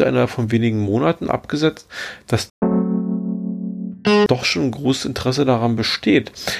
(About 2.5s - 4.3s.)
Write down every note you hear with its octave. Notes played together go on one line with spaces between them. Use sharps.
F#3 A3 C4
G#3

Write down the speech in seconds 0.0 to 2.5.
da innerhalb von wenigen Monaten abgesetzt, dass